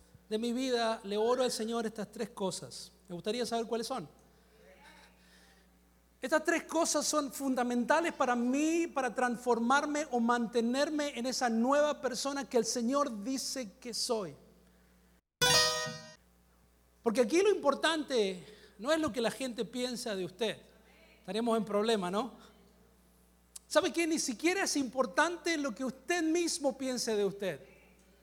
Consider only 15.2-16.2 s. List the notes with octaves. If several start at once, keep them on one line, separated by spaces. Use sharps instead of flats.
B4 D#5 G5 A#5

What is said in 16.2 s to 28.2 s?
Porque aquí lo importante no es lo que la gente piensa de usted. Estaríamos en problema, ¿no? ¿Sabe qué? Ni siquiera es importante lo que usted mismo piense de usted